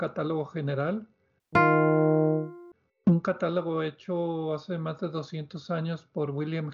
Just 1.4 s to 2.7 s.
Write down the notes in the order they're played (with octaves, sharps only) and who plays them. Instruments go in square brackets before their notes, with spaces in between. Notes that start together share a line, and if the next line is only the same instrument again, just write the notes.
[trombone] D#3 [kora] F4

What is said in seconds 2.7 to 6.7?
un catálogo hecho hace más de 200 años por William